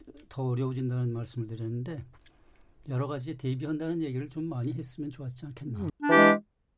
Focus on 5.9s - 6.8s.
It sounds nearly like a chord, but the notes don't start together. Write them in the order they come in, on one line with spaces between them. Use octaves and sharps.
D4 E3 G4 G#3